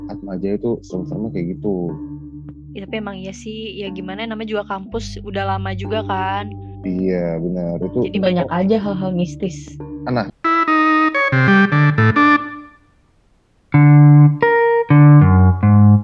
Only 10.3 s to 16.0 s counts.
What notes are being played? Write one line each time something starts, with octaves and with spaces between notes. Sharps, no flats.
E4
D#4
C#5
C3
G3
D3
A2
D4
D3
A#4
D3
F#2
G#2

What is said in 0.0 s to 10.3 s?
Atma Jaya itu serem-seremnya kayak gitu Ya, tapi emang iya sih, ya gimana namanya juga kampus udah lama juga kan. iya benar itu Jadi banyak aja hal-hal mistis. nah yang